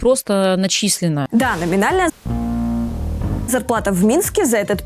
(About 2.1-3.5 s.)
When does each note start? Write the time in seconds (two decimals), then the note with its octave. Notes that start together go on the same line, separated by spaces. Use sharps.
2.26 A#1 A#2
2.87 D#1
3.21 G1 F2 G#2